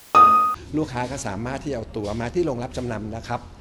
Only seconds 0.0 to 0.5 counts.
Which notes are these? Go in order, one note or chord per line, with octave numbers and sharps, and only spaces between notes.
D#6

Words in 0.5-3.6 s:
ลูกค้าก็สามารถที่เอาตั๋วมาที่โรงรับจำนำนะครับ